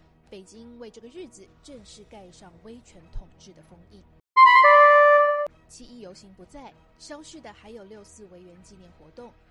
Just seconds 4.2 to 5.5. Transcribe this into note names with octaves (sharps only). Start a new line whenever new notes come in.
C6
B5
C6
D5